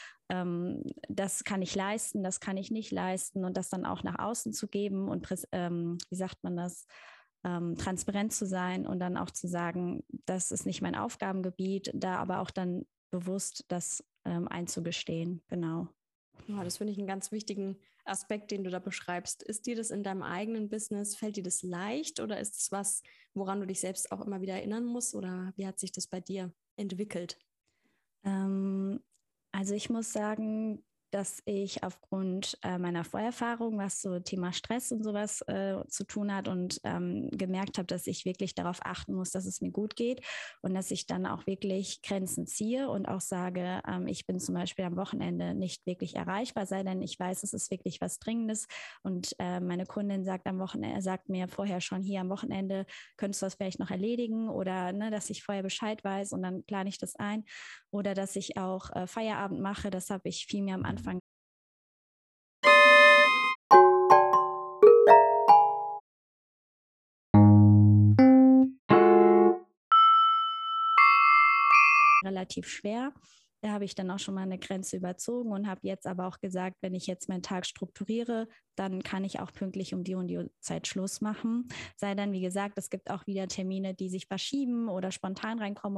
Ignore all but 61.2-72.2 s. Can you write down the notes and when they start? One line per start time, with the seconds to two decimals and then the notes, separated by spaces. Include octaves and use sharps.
62.64 D5 C6 D#6
63.71 F#4 C#5 G#5 C6
64.10 D5 G5 A5 C6
64.33 C6
64.83 G#4 A#4
65.07 D5 E5 F5 A#5
65.48 G#5 B5
67.34 G#2
68.19 C4
68.91 G#3 F4 F#4 A4 F#5
69.92 E6
70.98 C#6 D6 C7
71.71 D6 D7 D#7